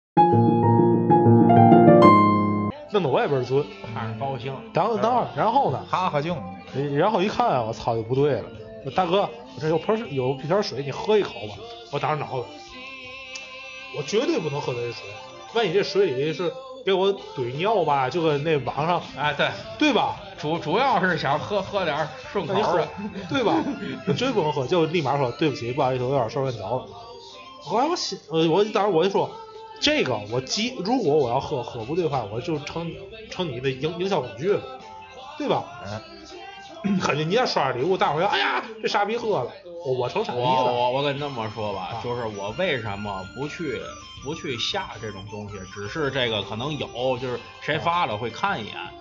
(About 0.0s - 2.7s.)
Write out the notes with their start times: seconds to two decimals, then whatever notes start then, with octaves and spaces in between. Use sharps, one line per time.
0.17 F3 G#5
0.32 A#2
0.48 F3
0.63 A#2 A#5
0.78 F3
0.94 F3
1.09 F3 G#5
1.25 A#2
1.41 F3
1.49 F5
1.56 A#2 G5
1.71 F3 F5
1.87 F3 D5
2.02 G#2 C6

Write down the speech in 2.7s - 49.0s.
弄得我也倍儿尊。看着高兴。当当然，然后呢？哈哈镜，然后一看啊，我操，就不对了。大哥，我这有盆水有一瓶水，你喝一口吧。我当时脑子，我绝对不能喝这水，万一这水里是给我怼尿吧，就跟那网上，哎，对，对吧？主主要是想喝喝点顺口的。，对吧？我绝对不能喝，就立马说对不起，不好意思，我有点受不了了。后来我想，呃，我当时我就说，这个我急，如果我要喝喝不对的话，我就成成你的营营销工具了，对吧？嗯，肯定你要刷礼物，大伙儿要，哎呀，这傻逼喝了，我我成傻逼了。我我跟你这么说吧，啊就是我为什么不去不去下这种东西，只是这个可能有，就是谁发了会看一眼，